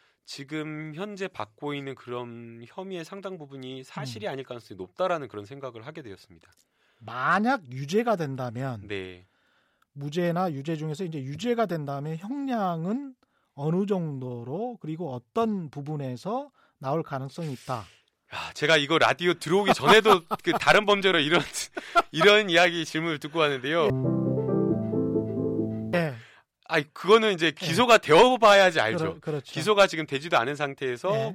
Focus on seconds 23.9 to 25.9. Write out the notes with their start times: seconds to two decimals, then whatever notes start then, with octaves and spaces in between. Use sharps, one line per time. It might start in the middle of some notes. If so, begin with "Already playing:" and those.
Already playing: C3
24.04 E3 G3 C4
24.25 C3 C5
24.37 A4
24.48 E3 G3 G4
24.59 A4
24.70 A2 G4
24.92 E3 A3 C4 A4
25.15 A2 A4
25.29 G4
25.36 E3 A3 C4
25.44 A4
25.58 A2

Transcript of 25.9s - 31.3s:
예. 아, 그거는 이제 기소가 예. 되어봐야지 알죠. 그러, 그렇죠. 기소가 지금 되지도 않은 상태에서 예.